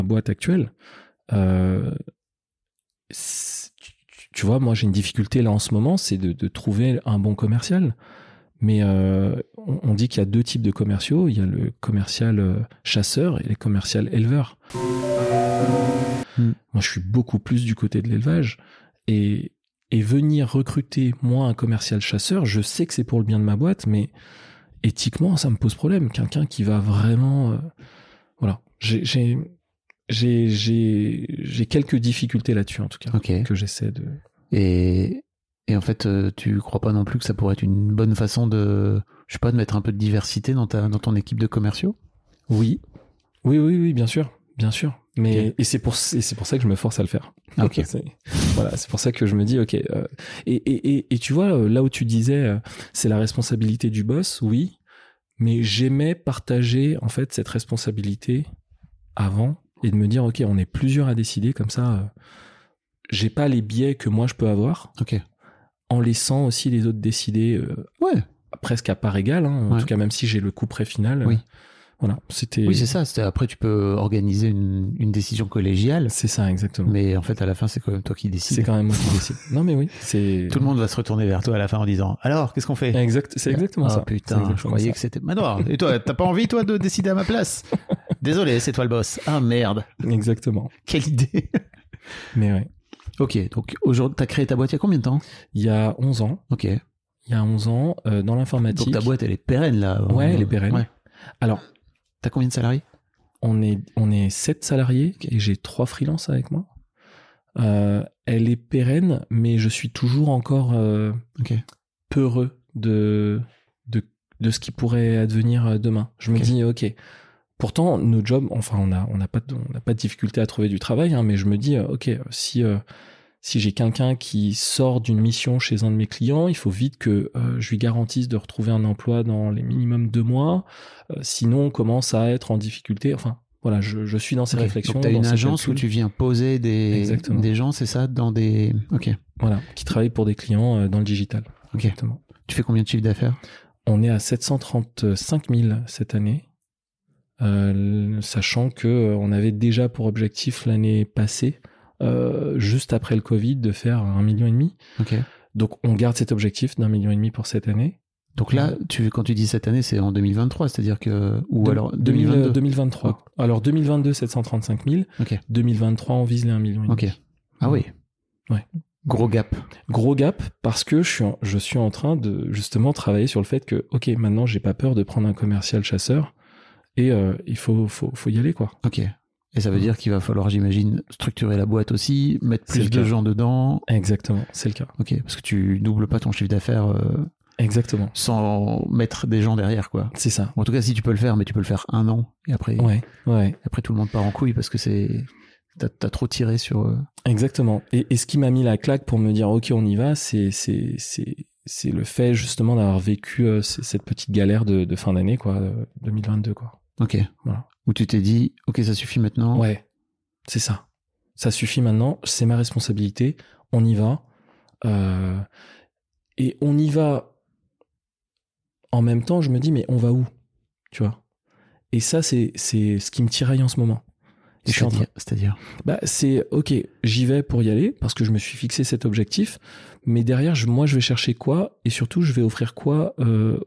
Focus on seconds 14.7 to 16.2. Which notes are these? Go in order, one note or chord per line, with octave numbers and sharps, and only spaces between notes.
C3 F#4
D5
B2
F5
C#3 B4
C3